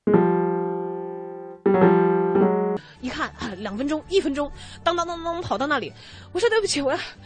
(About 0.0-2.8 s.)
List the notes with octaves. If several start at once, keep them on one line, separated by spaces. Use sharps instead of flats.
G#3
F3 G3
G3
F#3
F3 G3
G3
F#3 G#3